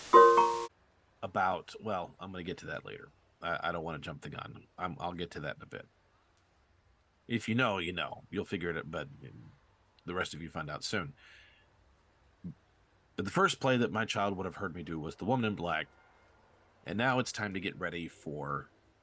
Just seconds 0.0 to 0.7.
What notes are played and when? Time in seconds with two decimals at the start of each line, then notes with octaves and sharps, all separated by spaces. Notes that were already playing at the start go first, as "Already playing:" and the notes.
0.13 F4 A#4 C#5 C6 D#6
0.37 A#5 C#6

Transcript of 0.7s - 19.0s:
about, well, I'm going to get to that later. I, I don't want to jump the gun. i will get to that in a bit. If you know, you know. You'll figure it out, but the rest of you find out soon. But the first play that my child would have heard me do was The Woman in Black. And now it's time to get ready for